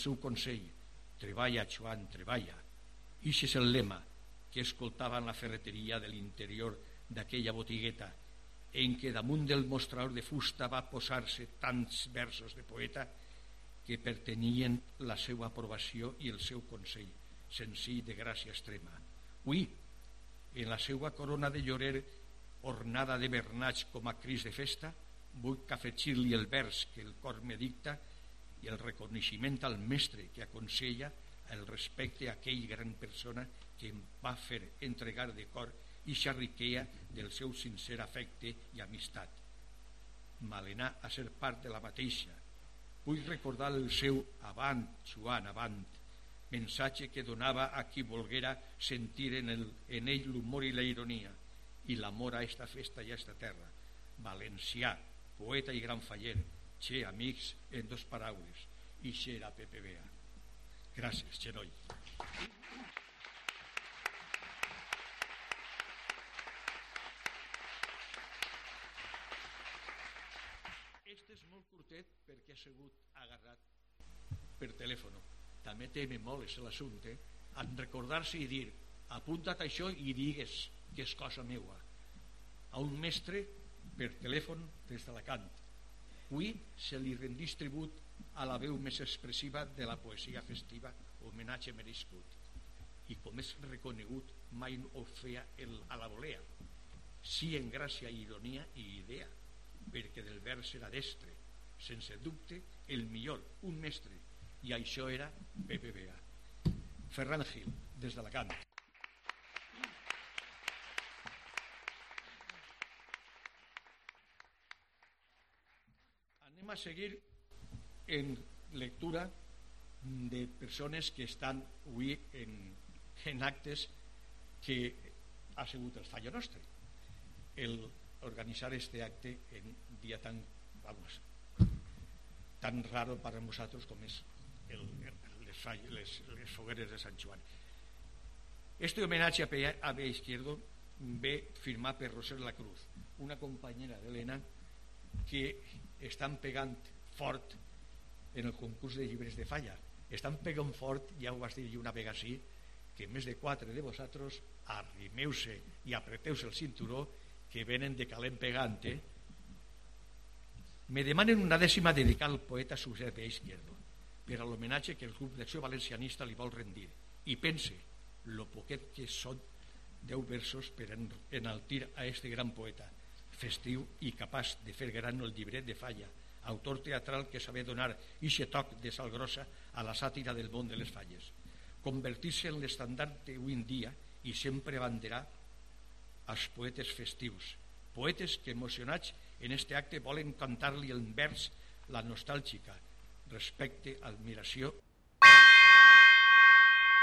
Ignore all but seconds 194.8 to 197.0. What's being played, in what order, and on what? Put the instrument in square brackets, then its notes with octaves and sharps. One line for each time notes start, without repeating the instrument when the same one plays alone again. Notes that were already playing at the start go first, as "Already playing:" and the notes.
[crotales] C#6 G6 A#6 C7 D#7 G7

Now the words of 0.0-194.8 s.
seu consell, treballa, Joan, treballa. Ix és el lema que escoltava en la ferreteria de l'interior d'aquella botigueta en què damunt del mostrador de fusta va posar-se tants versos de poeta que pertenien la seva aprovació i el seu consell, senzill de gràcia extrema. Ui, en la seva corona de llorer ornada de bernats com a cris de festa, vull cafetxir-li el vers que el cor me dicta i el reconeixement al mestre que aconsella el respecte a aquell gran persona que em va fer entregar de cor i xarriquea del seu sincer afecte i amistat. Malenar a ser part de la mateixa, Vull recordar el seu avant, Joan, avant, mensatge que donava a qui volguera sentir en, el, en ell l'humor i la ironia i l'amor a esta festa i a esta terra. Valencià, poeta i gran faller, che, amics, en dos paraules, i che era Pepe Bea. Gràcies, Xenoi. Este és molt curtet perquè ha sigut agarrat per telèfon. També teme molt és l'assumpte en recordar-se i dir apunta't això i digues que és cosa meua a un mestre per telèfon des d'Alacant. Avui se li rendís tribut a la veu més expressiva de la poesia festiva, homenatge merescut. I com és reconegut, mai ho feia el, a la volea, sí en gràcia, ironia i idea perquè del vers era destre, sense dubte el millor, un mestre, i això era Pepe Vega. Ferran Gil, des de Cant. Anem a seguir en lectura de persones que estan avui en, actes que ha sigut el fallo nostre. El organizar este acte en día tan, vamos, tan raro para nosotros como es el, les, les, les fogueres de Sant Joan. Este homenatge a a B Izquierdo ve firmat per Roser La Cruz, una companyera d'Helena que estan pegant fort en el concurs de llibres de falla. Estan pegant fort, ja ho vas dir una vegada sí, que més de quatre de vosaltres arrimeu-se i apreteu-se el cinturó que venen de calent pegante, me demanen una dècima dedicar al poeta Josep B. Izquierdo per a l'homenatge que el grup d'acció valencianista li vol rendir. I pense lo poquet que són deu versos per enaltir a este gran poeta festiu i capaç de fer gran el llibret de falla autor teatral que sabe donar ixe toc de sal grossa a la sàtira del món de les falles. Convertir-se en l'estandard d'avui en dia i sempre banderar als poetes festius, poetes que emocionats en este acte volen cantar-li en vers la nostàlgica, respecte, admiració